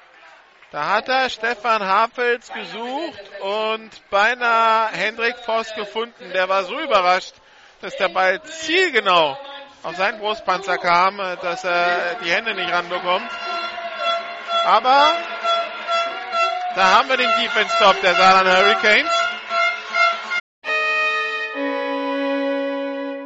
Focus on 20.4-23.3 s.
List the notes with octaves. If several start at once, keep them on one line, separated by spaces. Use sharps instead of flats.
A4 D#5
C#4 B4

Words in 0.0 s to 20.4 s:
Da hat er Stefan Hafels gesucht und beinahe Hendrik Voss gefunden. Der war so überrascht, dass der Ball zielgenau auf seinen Brustpanzer kam, dass er die Hände nicht ranbekommt. Aber da haben wir den Defense Stop der Saarland Hurricanes.